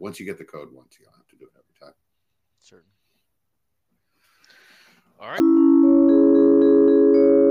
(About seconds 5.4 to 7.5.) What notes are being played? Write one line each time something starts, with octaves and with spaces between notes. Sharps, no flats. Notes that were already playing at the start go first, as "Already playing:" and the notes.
Already playing: C#4 E4
C#4
C#5
G#4
G#4
G#4
G#4
C#5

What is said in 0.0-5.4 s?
Once you get the code once, you don't have to do it every time. Certain. All All right.